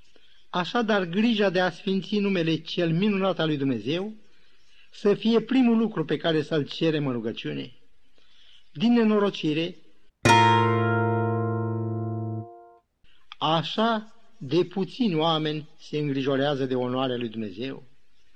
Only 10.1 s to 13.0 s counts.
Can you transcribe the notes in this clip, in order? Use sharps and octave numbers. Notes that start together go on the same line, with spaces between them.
A2 F4 A#4